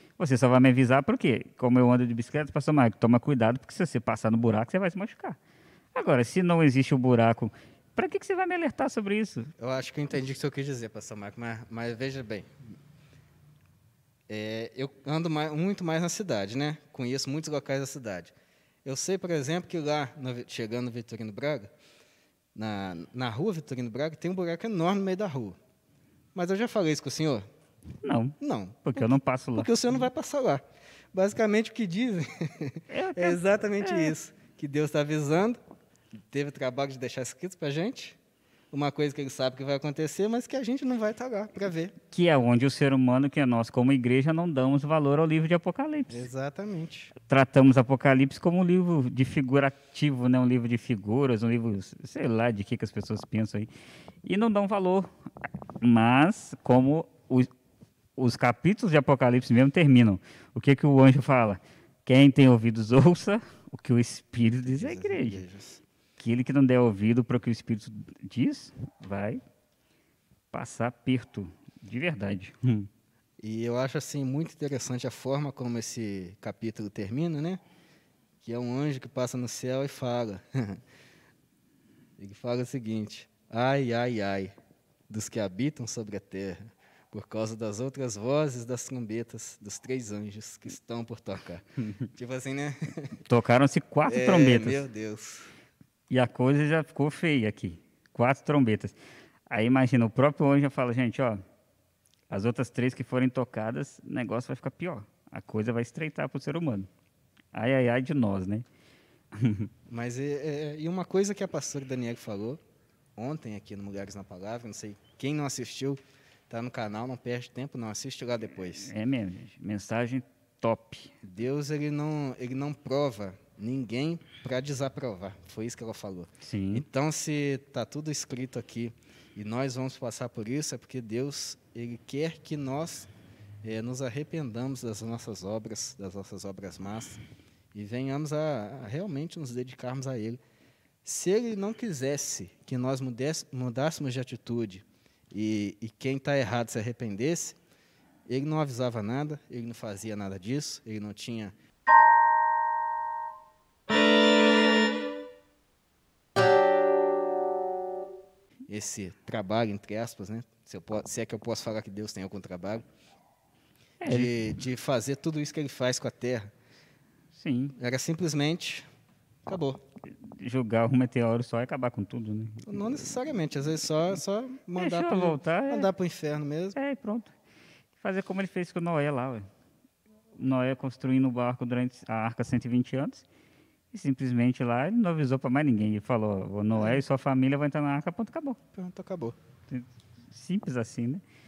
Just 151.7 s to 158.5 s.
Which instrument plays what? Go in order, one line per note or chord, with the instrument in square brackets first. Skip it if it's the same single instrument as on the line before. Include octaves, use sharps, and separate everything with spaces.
[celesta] D#5 A5 A#5 C6 G6 A#6
[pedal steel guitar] A3 [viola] D4 B4 [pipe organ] A#4 A6
[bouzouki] F#3 D4 G4